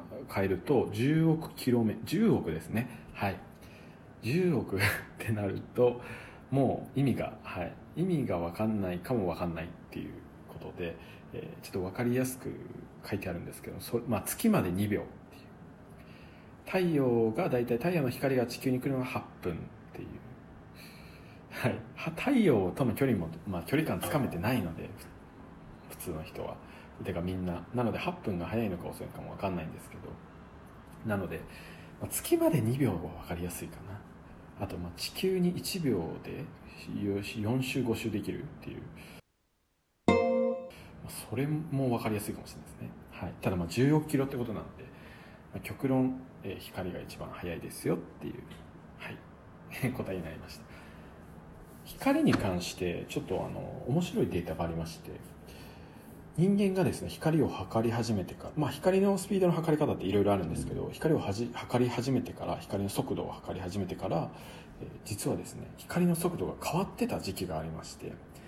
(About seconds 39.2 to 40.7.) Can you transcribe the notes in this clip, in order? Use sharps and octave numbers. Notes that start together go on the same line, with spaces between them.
A#3 C5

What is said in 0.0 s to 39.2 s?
変えると10億キロメ10億ですね。はい。10億 っ てなるともう意味が、はい、意味が分かんないかも分かんないっていうことで、えー、ちょっと分かりやすく 書いてあるんですけどそ、まあ、月まで2秒っていう。太陽が大体太陽の光が地球に来るのが8分っ ていう、はい、太陽との距離も、まあ、距離感つかめてないので普通の人は。てかみんななので8分が早いのか遅いのかも分かんないんですけど。なので、まあ、月まで2秒は分かりやすいかな。あとまあ地球に1秒で 4周5周できるっていう。